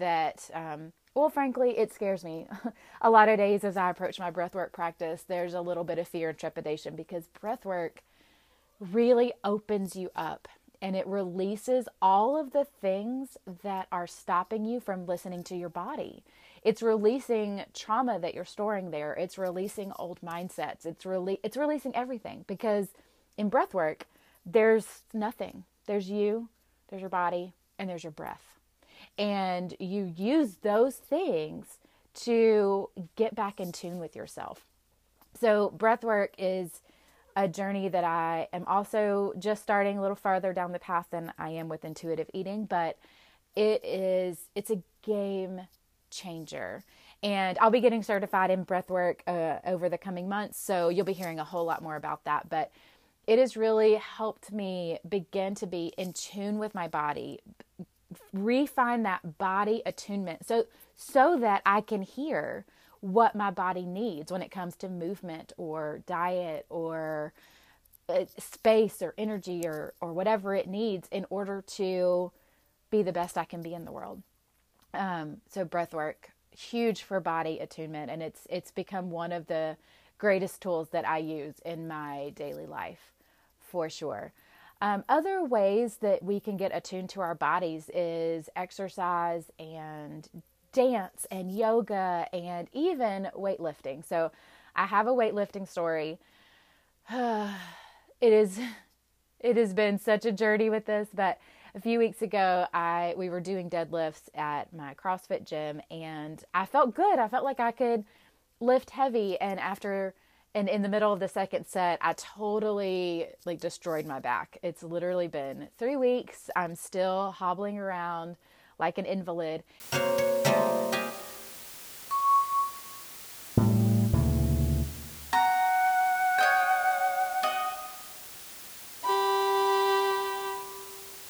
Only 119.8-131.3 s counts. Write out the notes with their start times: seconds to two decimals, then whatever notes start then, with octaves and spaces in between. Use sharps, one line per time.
119.92 A#3 F#4 C5 C#5 F5
120.18 C#5
120.45 G3 A3 A#3 F4 C5 D#5
120.92 G4 D#5 F5 G#5
122.11 C#6
123.57 A2 G3
124.13 D2 A#2 C#3 E3
125.33 F#5 A#5
126.38 C#5 D#5 G5
127.43 F#4 D#5
129.04 G4 B5